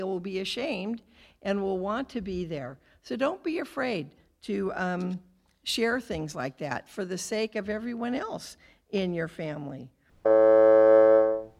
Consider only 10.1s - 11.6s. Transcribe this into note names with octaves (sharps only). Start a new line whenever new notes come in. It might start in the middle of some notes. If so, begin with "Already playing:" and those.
A2